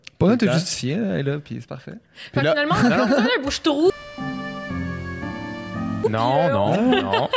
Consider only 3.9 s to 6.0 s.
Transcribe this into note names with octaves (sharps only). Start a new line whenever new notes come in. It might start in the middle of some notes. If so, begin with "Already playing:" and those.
Already playing: D5
D3 G3 C4
F2 C3 F3 C#5
A2 F#3 A#3 D4 D5
G#2 F3 A3 C4 D#5